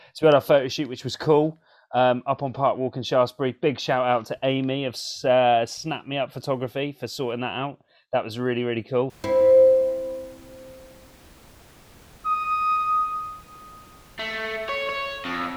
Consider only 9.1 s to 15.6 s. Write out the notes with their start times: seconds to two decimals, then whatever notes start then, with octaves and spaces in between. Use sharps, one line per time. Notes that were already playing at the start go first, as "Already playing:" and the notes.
9.24 C4 E4
12.25 D#6
14.19 A3
14.69 C#5
14.89 C#5
15.25 F2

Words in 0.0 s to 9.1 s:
So we had our photo shoot, which was cool. Um, up on Park Walk in Shaftesbury. Big shout out to Amy of uh, Snap Me Up Photography for sorting that out. That was really really cool.